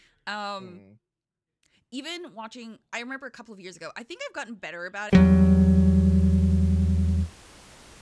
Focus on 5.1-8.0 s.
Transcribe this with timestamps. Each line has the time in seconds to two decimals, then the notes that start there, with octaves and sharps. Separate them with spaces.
5.13 E2 F#3 G3